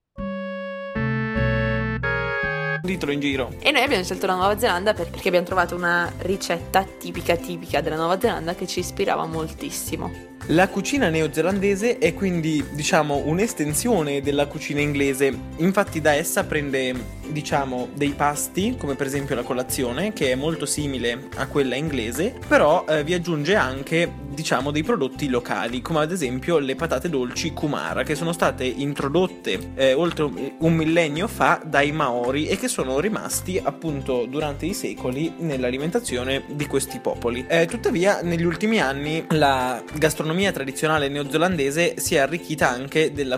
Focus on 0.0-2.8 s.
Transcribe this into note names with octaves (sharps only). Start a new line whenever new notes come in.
G3 C#5
D2 C3 A3
B1 E3 C#5
G#4 A#4 C#5
D#3 G5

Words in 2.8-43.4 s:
ditelo in giro. E noi abbiamo scelto la Nuova Zelanda perché abbiamo trovato una ricetta tipica tipica della Nuova Zelanda che ci ispirava moltissimo. La cucina neozelandese è quindi, diciamo, un'estensione della cucina inglese, infatti da essa prende diciamo, dei pasti, come per esempio la colazione, che è molto simile a quella inglese, però eh, vi aggiunge anche, diciamo, dei prodotti locali, come ad esempio le patate dolci Kumara, che sono state introdotte eh, oltre un millennio fa dai Maori e che sono rimasti appunto durante i secoli nell'alimentazione di questi popoli. Eh, tuttavia, negli ultimi anni la gastronomia tradizionale neozelandese si è arricchita anche della